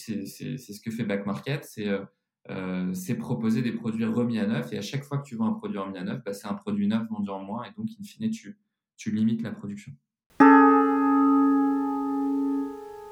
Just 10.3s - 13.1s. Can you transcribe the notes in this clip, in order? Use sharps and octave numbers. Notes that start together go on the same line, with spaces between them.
C#4 G#4 A4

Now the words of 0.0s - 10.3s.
C'est c'est c'est ce que fait Back Market, c'est c'est proposer des produits remis à neuf et à chaque fois que tu vends un produit remis à neuf, bah, c'est un produit neuf vendu en moins et donc in fine tu tu limites la production.